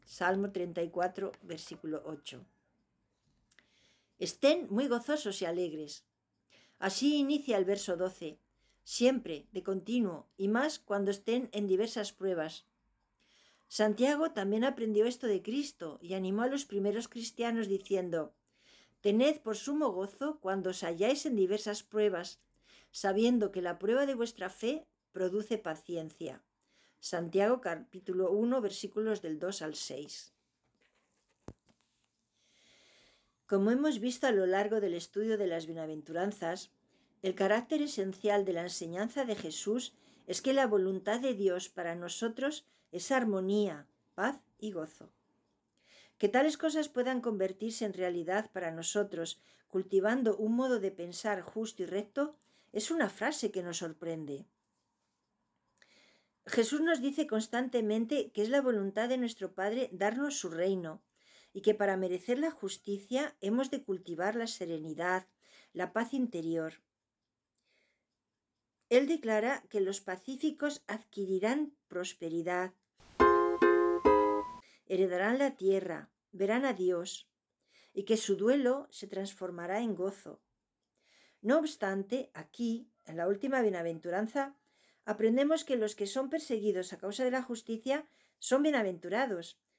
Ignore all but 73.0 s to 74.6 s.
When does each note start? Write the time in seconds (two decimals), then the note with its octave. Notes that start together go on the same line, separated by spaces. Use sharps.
73.20 F4 G#4 C5 C6
73.62 F4 G#4 C5
74.05 D#4 G#4 C5 B5